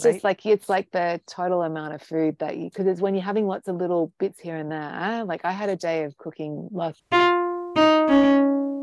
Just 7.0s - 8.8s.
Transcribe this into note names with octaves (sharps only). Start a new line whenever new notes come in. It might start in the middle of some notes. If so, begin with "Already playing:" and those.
F4
D#4
C#4